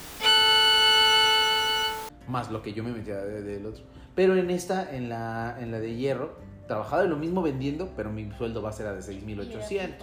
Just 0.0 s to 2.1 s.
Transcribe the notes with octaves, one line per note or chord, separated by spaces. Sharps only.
A4 F#6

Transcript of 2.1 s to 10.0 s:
Más lo que yo me metía de- del otro. Pero en esta, en la, en la de hierro, trabajaba de lo mismo vendiendo, pero mi sueldo base era de 6.800.